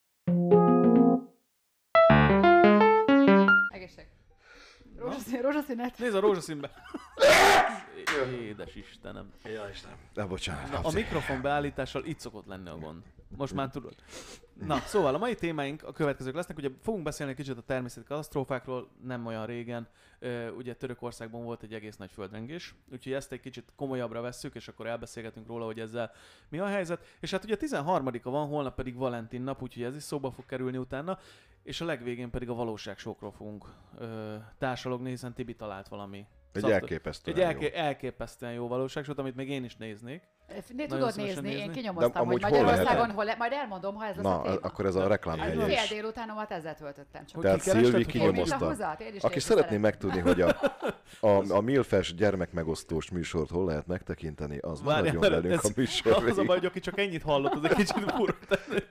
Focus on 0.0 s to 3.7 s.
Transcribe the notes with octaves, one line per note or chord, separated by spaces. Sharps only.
F3
F3 G#4
B3
A#3
C4
E5
D2
G3
F4
G#3
A4
C#4
G3
F6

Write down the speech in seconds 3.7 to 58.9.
Egészség. Rózsaszín, rózsaszínet. Nézd a rózsaszínbe. Édes Istenem. Ja, Istenem. De bocsánat. Na, a mikrofon beállítással itt szokott lenni a gond. Most már tudod. Na, szóval a mai témáink a következők lesznek. Ugye fogunk beszélni egy kicsit a természeti katasztrófákról, nem olyan régen. Ugye Törökországban volt egy egész nagy földrengés, úgyhogy ezt egy kicsit komolyabbra vesszük, és akkor elbeszélgetünk róla, hogy ezzel mi a helyzet. És hát ugye 13-a van, holnap pedig Valentin nap, úgyhogy ez is szóba fog kerülni utána. És a legvégén pedig a valóságsokról fogunk ö, társalogni, hiszen Tibi talált valami. Egy szaftot- elképesztő. Egy elké- elképesztően jó valóságsót, amit még én is néznék. Né, tudod nézni, én nézni. De kinyomoztam, hogy hol Magyarországon lehet? hol, le, majd elmondom, ha ez lesz Na, a téma. akkor ez a Hát reklámhelye Ez fél is. délutánomat ezzel töltöttem csak. Tehát Szilvi Én, kinyomozta. én is Aki szeretné megtudni, hogy a, a, a Milfes gyermekmegosztós műsort hol lehet megtekinteni, az Várjál, maradjon velünk ez- a műsor Az a baj, hogy aki csak ennyit hallott, az egy kicsit fura.